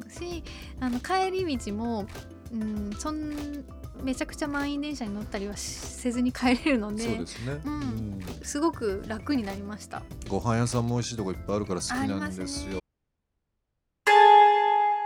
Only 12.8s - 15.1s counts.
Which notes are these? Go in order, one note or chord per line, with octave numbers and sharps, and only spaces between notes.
G#4 A5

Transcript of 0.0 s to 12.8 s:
うん、 しあの帰り道も、うん、そんめちゃくちゃ満員電車に乗ったりはしせずに帰れるのでそうですね、うん。うん。すごく楽になりました。ご飯屋さんも美味しいとこいっぱいあるから好きなんですよ。